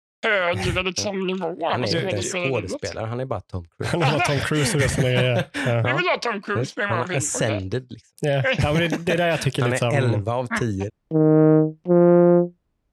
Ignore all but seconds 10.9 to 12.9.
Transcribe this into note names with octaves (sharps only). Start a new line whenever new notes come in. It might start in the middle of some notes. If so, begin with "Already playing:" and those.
D#3
F3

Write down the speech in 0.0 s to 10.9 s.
högre liksom, nivå. Han är av inte en skådespelare, han är bara Tom Cruise. Han har Tom Cruise och resten är grejer. Jag Ja. vill ha Tom Cruise med Han filmer. ascended. Liksom. Ja, ja, men det, det är där jag tycker Han liksom... är 11 av 10.